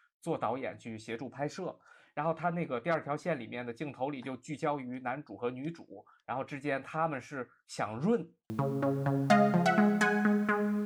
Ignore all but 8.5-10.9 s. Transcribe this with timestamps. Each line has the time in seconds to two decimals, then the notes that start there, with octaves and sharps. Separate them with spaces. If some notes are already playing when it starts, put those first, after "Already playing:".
Already playing: A2
8.59 C#3
8.82 C#3
9.06 C#3
9.30 G#3 D#5 F5
9.54 F3
9.66 E5 F#5
9.78 G#3
10.01 G#3 F#5 G#5
10.25 G#3
10.49 G#3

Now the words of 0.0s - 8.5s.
做导演去协助拍摄，然后他那个第二条线里面的镜头里就聚焦于男主和女主，然后之间他们是想润